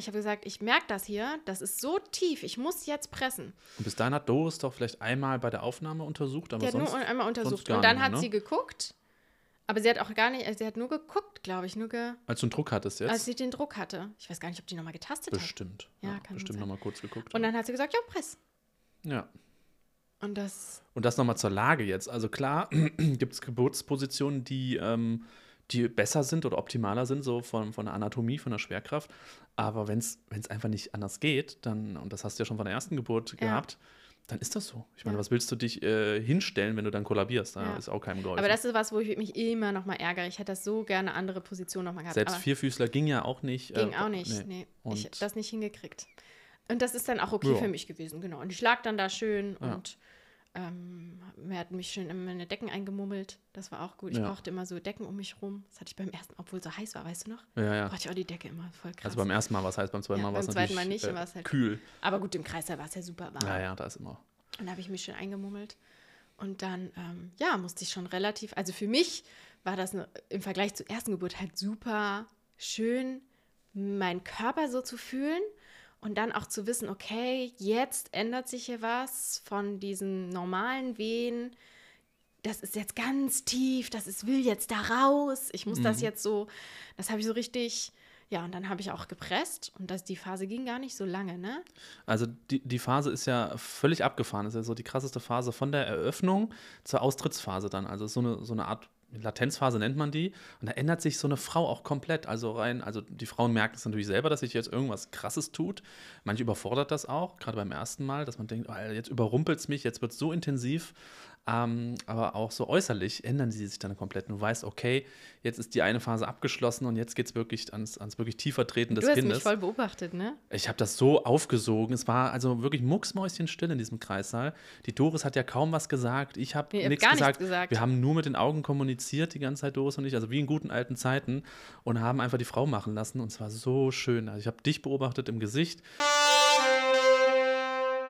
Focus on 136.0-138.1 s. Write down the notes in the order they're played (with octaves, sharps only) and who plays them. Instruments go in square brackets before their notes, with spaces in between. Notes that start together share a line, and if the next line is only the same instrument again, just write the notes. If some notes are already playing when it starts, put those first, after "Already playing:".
Already playing: [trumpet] D4
[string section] C5
[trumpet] C4
C4
C4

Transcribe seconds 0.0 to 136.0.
Ich habe gesagt, ich merke das hier, das ist so tief, ich muss jetzt pressen. Und bis dahin hat Doris doch vielleicht einmal bei der Aufnahme untersucht, aber Die sonst, hat nur einmal untersucht. Und dann nicht, hat ne? sie geguckt aber sie hat auch gar nicht, also sie hat nur geguckt, glaube ich, nur ge Als du einen Druck hattest jetzt? Als sie den Druck hatte. Ich weiß gar nicht, ob die nochmal getastet bestimmt. hat. Ja, ja kann Bestimmt nochmal kurz geguckt. Und dann hat sie gesagt, ja, press. Ja. Und das. Und das nochmal zur Lage jetzt. Also klar, gibt es Geburtspositionen, die, ähm, die besser sind oder optimaler sind, so von, von der Anatomie, von der Schwerkraft. Aber wenn es einfach nicht anders geht, dann, und das hast du ja schon von der ersten Geburt ja. gehabt, dann ist das so. Ich meine, ja. was willst du dich äh, hinstellen, wenn du dann kollabierst? Da ja. ist auch keinem geholfen. Aber das ist was, wo ich mich immer noch mal ärgere. Ich hätte das so gerne andere Position noch mal gehabt. Selbst Vierfüßler ging ja auch nicht. Ging äh, auch nicht, nee. nee. Ich habe das nicht hingekriegt. Und das ist dann auch okay ja. für mich gewesen, genau. Und ich lag dann da schön und ähm, wir hatten mich schön in meine Decken eingemummelt. Das war auch gut. Ich ja. brauchte immer so Decken um mich rum. Das hatte ich beim ersten, obwohl so heiß war, weißt du noch? Ja, ja. Brauchte ich auch die Decke immer voll krass. Also beim ersten Mal war es heiß, beim zweiten Mal war es natürlich Mal nicht, äh, halt kühl. Aber gut, im Kreis war es ja super warm. Ja, ja, da ist immer. Und da habe ich mich schön eingemummelt. Und dann, ähm, ja, musste ich schon relativ, also für mich war das ne, im Vergleich zur ersten Geburt halt super schön, meinen Körper so zu fühlen und dann auch zu wissen, okay, jetzt ändert sich hier was von diesen normalen Wehen. Das ist jetzt ganz tief, das ist, will jetzt da raus. Ich muss mhm. das jetzt so, das habe ich so richtig, ja, und dann habe ich auch gepresst und das, die Phase ging gar nicht so lange, ne? Also die, die Phase ist ja völlig abgefahren. Das ist ja so die krasseste Phase von der Eröffnung zur Austrittsphase dann. Also so eine, so eine Art Latenzphase nennt man die. Und da ändert sich so eine Frau auch komplett. Also rein, also die Frauen merken es natürlich selber, dass sich jetzt irgendwas krasses tut. Manche überfordert das auch, gerade beim ersten Mal, dass man denkt, oh, jetzt überrumpelt es mich, jetzt wird es so intensiv. Ähm, aber auch so äußerlich ändern sie sich dann komplett. Du weißt, okay, jetzt ist die eine Phase abgeschlossen und jetzt geht es wirklich ans, ans wirklich tiefer Treten des Kindes. Du hast mich voll beobachtet, ne? Ich habe das so aufgesogen. Es war also wirklich mucksmäuschenstill in diesem Kreissaal. Die Doris hat ja kaum was gesagt. Ich habe nee, nichts gesagt. gesagt. Wir haben nur mit den Augen kommuniziert die ganze Zeit, Doris und ich, also wie in guten alten Zeiten und haben einfach die Frau machen lassen und es war so schön. Also ich habe dich beobachtet im Gesicht.